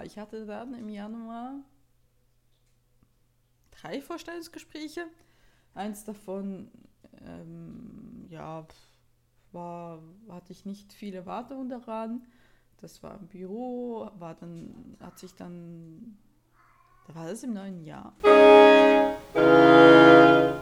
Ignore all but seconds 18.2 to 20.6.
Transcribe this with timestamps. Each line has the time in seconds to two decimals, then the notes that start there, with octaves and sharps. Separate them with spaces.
18.25 G#3 C#4 D#4 G#4
19.36 C#3 E3 D#4 F4 G#4 B4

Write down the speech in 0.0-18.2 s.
Ich hatte dann im Januar drei Vorstellungsgespräche. Eins davon, ähm, ja, war, hatte ich nicht viele Erwartungen daran. Das war im Büro, war dann, hat sich dann, da war das im neuen Jahr?